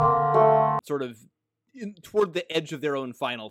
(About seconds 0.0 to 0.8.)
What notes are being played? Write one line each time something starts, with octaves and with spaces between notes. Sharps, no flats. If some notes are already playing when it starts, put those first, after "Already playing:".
Already playing: D3 A#3 C4
A3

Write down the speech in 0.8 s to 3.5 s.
sort of in, toward the edge of their own final